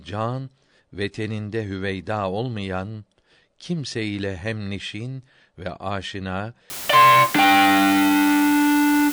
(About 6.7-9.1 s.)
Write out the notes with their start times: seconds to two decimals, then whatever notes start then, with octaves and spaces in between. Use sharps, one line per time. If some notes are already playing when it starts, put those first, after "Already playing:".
6.90 D5 C6
7.36 D4 G5